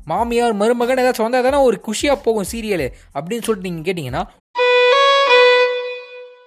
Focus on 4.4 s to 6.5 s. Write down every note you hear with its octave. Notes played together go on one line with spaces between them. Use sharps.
B4
C#5
B4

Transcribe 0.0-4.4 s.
மாமியார் மருமகன் ஏதாச்சும் வந்தால் தானே ஒரு குஷியாக போகும் சீரியல் அப்படின்னு சொல்லிட்டு நீங்கள் கேட்டிங்கன்னா